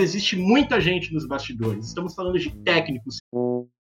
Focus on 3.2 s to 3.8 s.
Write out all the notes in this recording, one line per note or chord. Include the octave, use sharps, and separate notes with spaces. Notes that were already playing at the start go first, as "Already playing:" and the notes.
B2